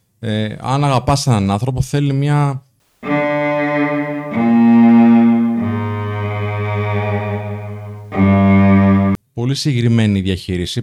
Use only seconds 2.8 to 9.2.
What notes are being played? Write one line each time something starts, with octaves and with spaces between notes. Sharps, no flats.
D3
A#2
G#2
G2